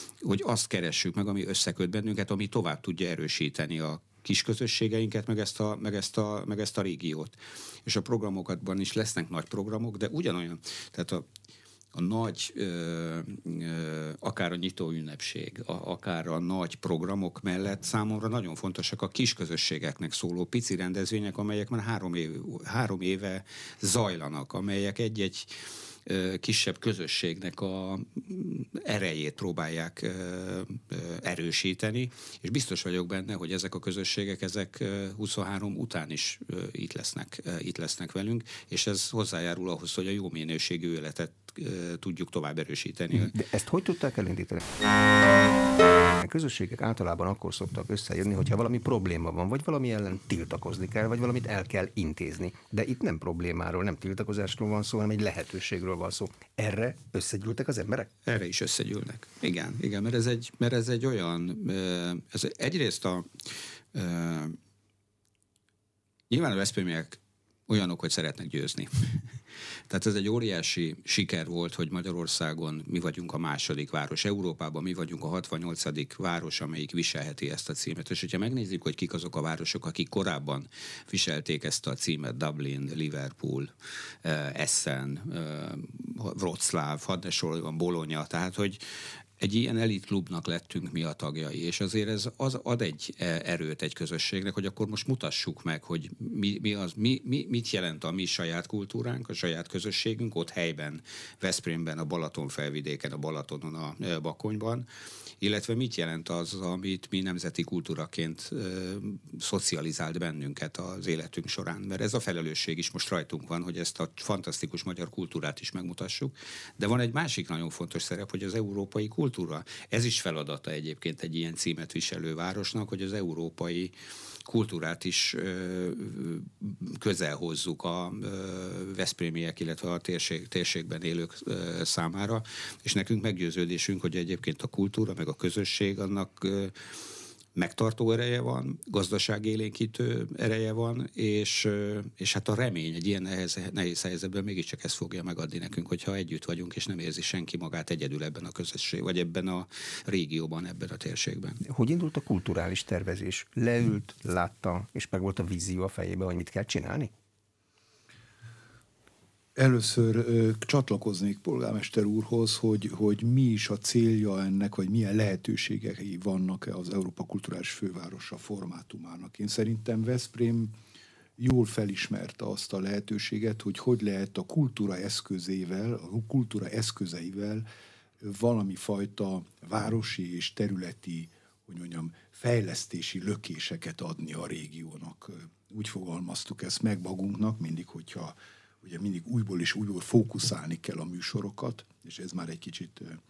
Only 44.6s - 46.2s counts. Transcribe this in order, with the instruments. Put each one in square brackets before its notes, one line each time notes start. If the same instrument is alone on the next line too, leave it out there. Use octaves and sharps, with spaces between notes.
[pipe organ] G#2 A#6 [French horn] C4
[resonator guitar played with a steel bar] G3
[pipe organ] F2 [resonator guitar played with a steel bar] A4 D#5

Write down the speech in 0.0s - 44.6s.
hogy azt keressük meg, ami összeköt bennünket, ami tovább tudja erősíteni a kis közösségeinket, meg ezt, a, meg, ezt a, meg ezt a régiót. És a programokatban is lesznek nagy programok, de ugyanolyan, tehát a a nagy, akár a nyitó ünnepség, akár a nagy programok mellett számomra nagyon fontosak a kis közösségeknek szóló pici rendezvények, amelyek már három, év, három éve zajlanak, amelyek egy-egy kisebb közösségnek a erejét próbálják erősíteni, és biztos vagyok benne, hogy ezek a közösségek, ezek 23 után is itt lesznek, itt lesznek velünk, és ez hozzájárul ahhoz, hogy a jó minőségű életet tudjuk tovább erősíteni. De ezt hogy tudták elindítani?